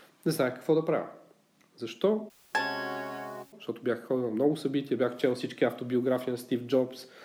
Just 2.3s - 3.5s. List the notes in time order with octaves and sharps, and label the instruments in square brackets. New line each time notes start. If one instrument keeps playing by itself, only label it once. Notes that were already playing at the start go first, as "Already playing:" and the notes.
[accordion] C3 G#3 F#4 [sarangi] C#4 [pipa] A5 [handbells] G#6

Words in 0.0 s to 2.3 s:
не знаех какво да правя. Защо?